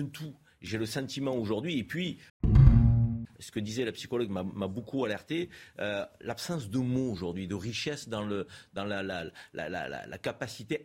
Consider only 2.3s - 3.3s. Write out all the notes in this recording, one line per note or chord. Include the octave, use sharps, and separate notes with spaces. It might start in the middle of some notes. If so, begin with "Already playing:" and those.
G#2
C3
A#2